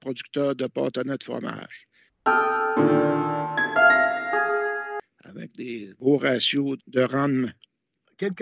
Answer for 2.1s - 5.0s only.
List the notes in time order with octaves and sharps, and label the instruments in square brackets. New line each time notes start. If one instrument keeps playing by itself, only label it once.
[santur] A4 G5 D#6 [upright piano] F6
[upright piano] A#2 D3 D#3
G#6
[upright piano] E5 [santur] F5
[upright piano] A#6
[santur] G#4